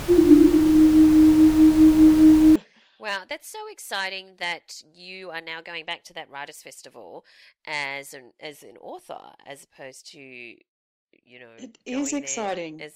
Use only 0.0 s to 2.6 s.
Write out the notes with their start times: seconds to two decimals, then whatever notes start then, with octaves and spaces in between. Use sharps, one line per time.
0.08 F4
0.18 D#4
0.27 D4
0.37 F4
0.41 D#4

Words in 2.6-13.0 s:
Wow, that's so exciting that you are now going back to that writers' festival as an as an author, as opposed to, you know, It going is exciting, as